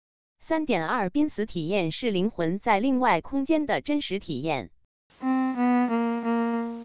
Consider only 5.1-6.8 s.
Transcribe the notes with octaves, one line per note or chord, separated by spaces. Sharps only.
C4
B3
A#3
A#3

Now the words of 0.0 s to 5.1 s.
三点二，濒死体验是灵魂在另外空间的真实体验。